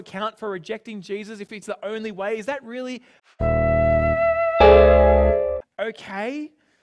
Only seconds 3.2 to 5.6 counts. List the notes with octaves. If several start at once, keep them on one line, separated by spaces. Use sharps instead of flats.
D#1 E5
C#2 G#4 A4 C5 D5 G#5